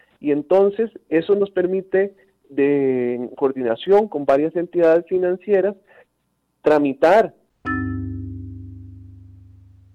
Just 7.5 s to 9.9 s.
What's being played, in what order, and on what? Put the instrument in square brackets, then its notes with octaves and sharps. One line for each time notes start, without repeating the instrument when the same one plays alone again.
[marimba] D2 G2 C4 D#4 E6 A6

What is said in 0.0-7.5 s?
Y entonces eso nos permite de coordinación con varias entidades financieras, tramitar